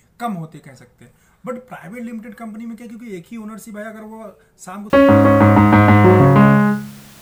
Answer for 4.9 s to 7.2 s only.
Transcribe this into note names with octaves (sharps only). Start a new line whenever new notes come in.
C#4
G#2
C#4
G#2
G#2
G#2
G#2
F#3
C#3
G#3